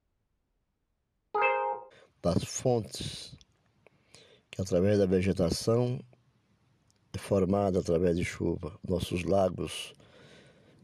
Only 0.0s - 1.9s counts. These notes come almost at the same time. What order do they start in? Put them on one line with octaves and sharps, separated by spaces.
G#4 A#4 C5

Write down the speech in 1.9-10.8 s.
das fontes, que através da vegetação é formada através de chuva, nossos lagos